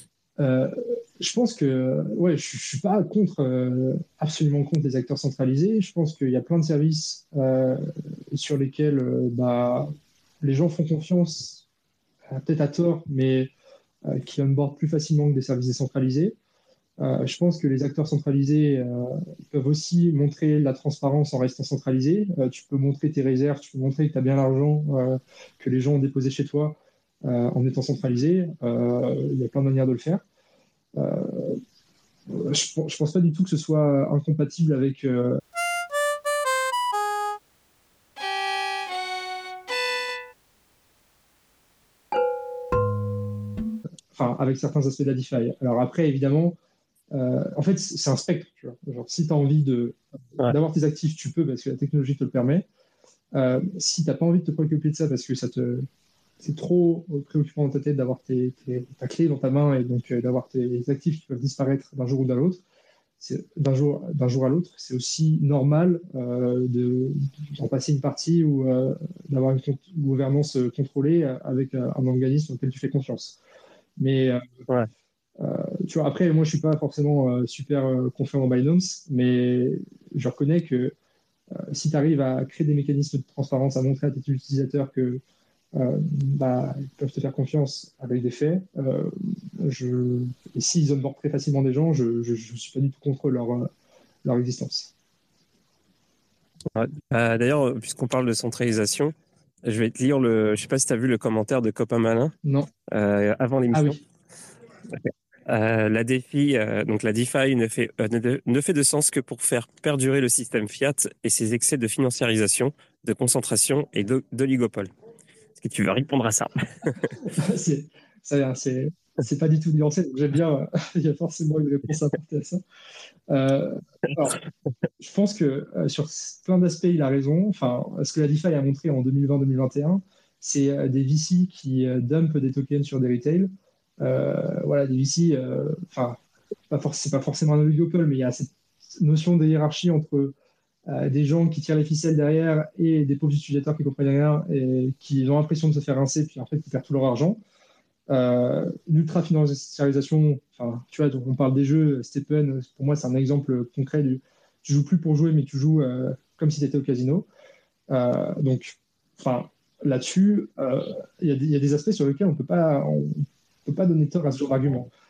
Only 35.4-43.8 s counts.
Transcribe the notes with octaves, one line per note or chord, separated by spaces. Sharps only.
F5
D5
D5
C5
B5
G#4
G4 G#5
F#4 F#5
B4 A5
B4 C5 G#5
G#2 G#3 B4 C6
A3 A#3